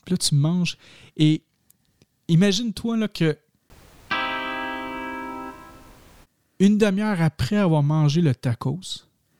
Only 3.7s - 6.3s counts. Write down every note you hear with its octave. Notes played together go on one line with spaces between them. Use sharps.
C4 D#4 E4 G4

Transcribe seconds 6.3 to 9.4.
une demi-heure après avoir mangé le tacos,